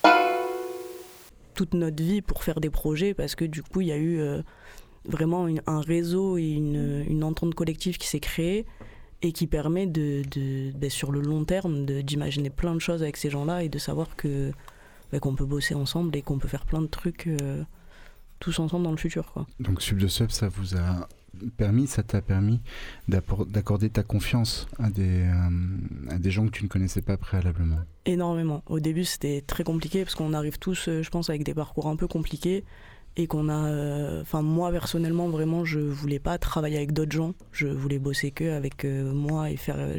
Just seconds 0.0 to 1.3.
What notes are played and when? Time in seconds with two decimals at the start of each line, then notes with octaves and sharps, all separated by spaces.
0.04 F4 F#4 A4 B4 F5